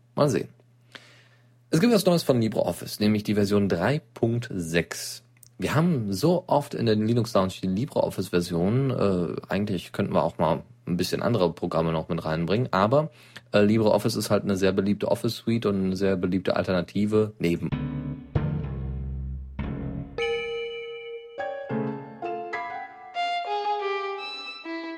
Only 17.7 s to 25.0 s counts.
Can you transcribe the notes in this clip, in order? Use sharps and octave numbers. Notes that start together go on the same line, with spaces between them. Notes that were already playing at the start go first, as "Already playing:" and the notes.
C#2 D3 B3
E2 D3 F3 A3
C2
F1 C#2
A#4 C#7 D7 F#7
C#5 D5 G5 G#6
C#3 G#3 A3 A4 C5
A5
F4 A4 F5 E7
F5 B5 D6 G#6 B6 C7
F#5 G5
F5
G#4
G4
E6
E4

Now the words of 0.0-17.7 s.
Mal sehen. Es gibt was Neues von LibreOffice, nämlich die Version 3.6. Wir haben so oft in der Linux Lounge die LibreOffice-Version, äh, eigentlich könnten wir auch mal ein bisschen andere Programme noch mit reinbringen. Aber äh, LibreOffice ist halt eine sehr beliebte Office Suite und eine sehr beliebte Alternative neben